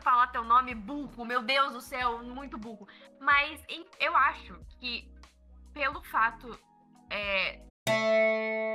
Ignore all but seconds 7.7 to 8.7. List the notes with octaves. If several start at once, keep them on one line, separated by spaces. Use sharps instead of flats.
A3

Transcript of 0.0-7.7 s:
falar teu nome burro? Meu Deus do céu, muito burro. Mas em- eu acho que, pelo fato é,